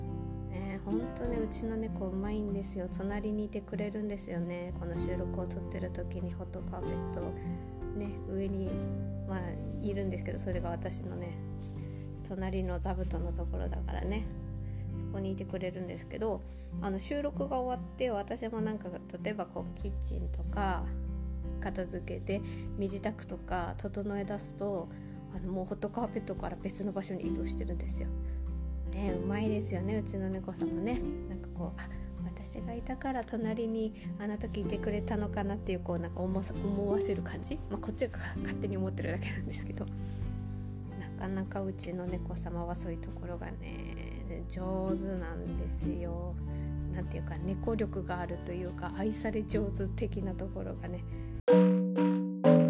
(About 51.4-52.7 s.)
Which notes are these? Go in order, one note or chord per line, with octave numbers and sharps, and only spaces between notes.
F#3 D4 B4
F#3 D4 B4
E3 B3 D4 A4 D5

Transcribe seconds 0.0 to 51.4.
ねほんとねうちの猫うまいんですよ。隣にいてくれるんですよね。この収録を撮ってる時にホットカーペットね上にまあいるんですけどそれが私のね隣の座布団のところだからねそこにいてくれるんですけどあの収録が終わって私もなんか例えばこうキッチンとか片付けて身支度とか整え出すとあのもうホットカーペットから別の場所に移動してるんですよ。ねうまいですよねうちの猫さんもね。なんかこう私がいたから隣にあの時いてくれたのかなっていうこうなんか思わせる感じ、まあ、こっちが勝手に思ってるだけなんですけどなかなかうちの猫様はそういうところがね上手なんですよ。なんていうか猫力があるというか愛され上手的なところがね